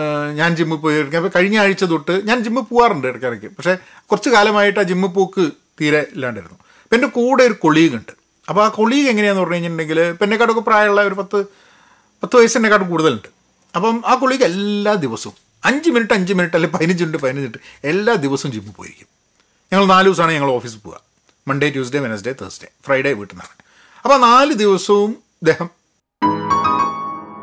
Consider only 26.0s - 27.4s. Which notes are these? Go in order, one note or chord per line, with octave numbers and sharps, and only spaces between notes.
G#2 E3 B5
C#6
D#6
C#6